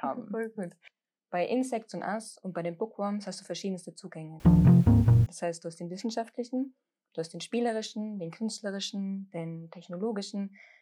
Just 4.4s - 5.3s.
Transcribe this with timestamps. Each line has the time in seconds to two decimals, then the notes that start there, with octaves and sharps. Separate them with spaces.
4.45 D1 D#3 F3 D4
4.65 C3 D#3 F3
4.86 D1 G#2 A#3 C4
5.06 F#1 A#2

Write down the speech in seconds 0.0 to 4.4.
haben. Voll gut. Bei Insects und Us und bei den Bookworms hast du verschiedenste Zugänge.